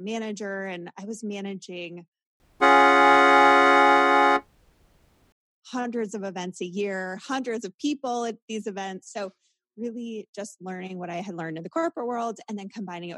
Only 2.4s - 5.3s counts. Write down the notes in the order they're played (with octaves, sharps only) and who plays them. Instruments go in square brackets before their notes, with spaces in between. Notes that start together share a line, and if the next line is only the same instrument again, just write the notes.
[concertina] C#4 F4 G#4 F#5